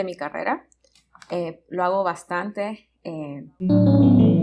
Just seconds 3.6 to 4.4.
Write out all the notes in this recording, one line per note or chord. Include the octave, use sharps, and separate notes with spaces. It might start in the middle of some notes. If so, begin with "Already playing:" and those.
Already playing: F#3
A2 D4
A2 C#4
F#3 B3
E3 A3